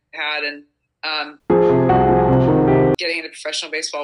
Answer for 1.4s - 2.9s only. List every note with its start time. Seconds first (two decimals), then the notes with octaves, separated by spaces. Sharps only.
1.50 F3 G#4
1.69 C3
1.89 C2 F#4
2.09 F3
2.29 C3
2.48 D#3
2.67 C3 G4